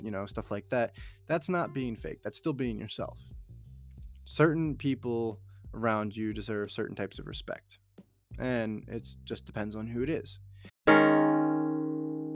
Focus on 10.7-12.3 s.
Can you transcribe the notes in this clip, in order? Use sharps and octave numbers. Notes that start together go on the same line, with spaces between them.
D#3 G#3 C#4 A#4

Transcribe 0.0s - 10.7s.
you know, stuff like that. That's not being fake. That's still being yourself. Certain people around you deserve certain types of respect. And it just depends on who it is.